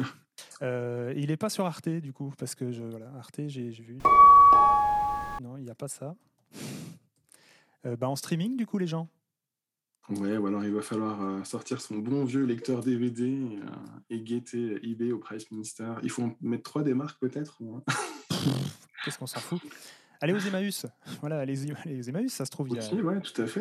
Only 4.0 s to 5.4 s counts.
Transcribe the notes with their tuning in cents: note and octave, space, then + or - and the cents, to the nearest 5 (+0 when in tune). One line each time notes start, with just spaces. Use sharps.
C#6 +35
G#5 +5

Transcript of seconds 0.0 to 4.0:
Euh, il n'est pas sur Arte du coup, parce que je, voilà, Arte, j'ai vu,